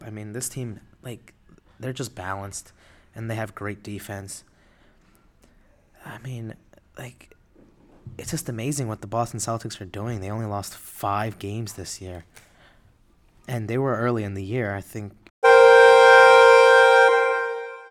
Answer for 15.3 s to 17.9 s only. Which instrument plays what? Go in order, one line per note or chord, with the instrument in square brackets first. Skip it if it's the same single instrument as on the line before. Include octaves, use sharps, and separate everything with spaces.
[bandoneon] A#4 C5 G5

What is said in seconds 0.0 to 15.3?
I mean, this team, like, they're just balanced and they have great defense. I mean, like, it's just amazing what the Boston Celtics are doing. They only lost five games this year. And they were early in the year. I think